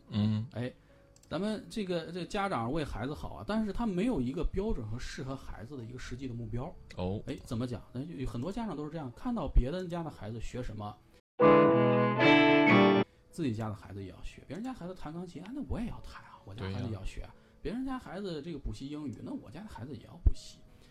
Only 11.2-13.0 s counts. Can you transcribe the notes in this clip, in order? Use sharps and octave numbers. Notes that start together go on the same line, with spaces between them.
D3 E3 G#3 B4 B5 D6
B2 G#3
D3 E4 A4 E5
A#2 G3 C#6 B6 C#7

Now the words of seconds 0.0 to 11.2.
嗯哎，咱们这个这家长为孩子好啊，但是他没有一个标准和适合孩子的一个实际的目标。哦，哎，怎么讲？那有很多家长都是这样，看到别人家的孩子学什么，